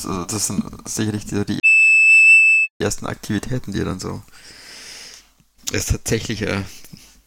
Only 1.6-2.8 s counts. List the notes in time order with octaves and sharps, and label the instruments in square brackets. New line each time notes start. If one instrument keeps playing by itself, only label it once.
[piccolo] E7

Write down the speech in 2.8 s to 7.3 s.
ersten Aktivitäten, die er dann so als tatsächlicher